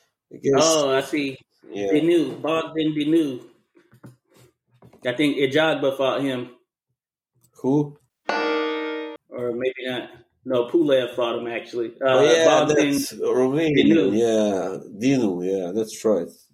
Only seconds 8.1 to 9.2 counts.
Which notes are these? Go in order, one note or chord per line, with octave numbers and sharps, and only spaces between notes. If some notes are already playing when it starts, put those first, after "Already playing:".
D4 D#4 A#4